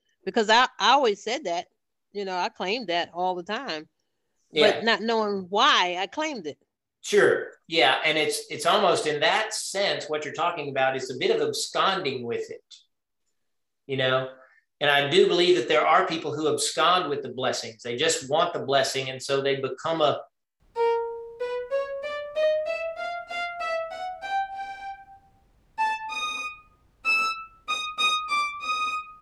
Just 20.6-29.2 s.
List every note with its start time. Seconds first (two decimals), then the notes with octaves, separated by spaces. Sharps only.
20.78 A#4
21.41 B4
21.72 C#5
22.03 D5
22.34 D#5
22.66 E5
22.97 F5
23.29 F5
23.60 E5
23.91 F#5
24.23 G5
24.54 G5
25.79 A5
26.11 D#6
27.05 E6
27.68 D#6
27.99 D#6
28.31 D6
28.62 D#6